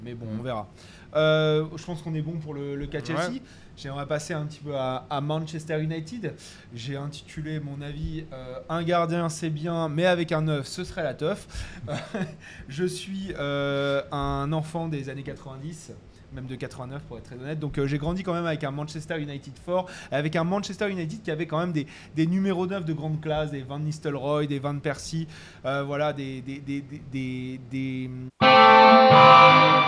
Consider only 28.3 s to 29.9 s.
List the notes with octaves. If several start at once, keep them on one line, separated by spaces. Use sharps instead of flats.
A3 C4 D6
D#3 B5 D6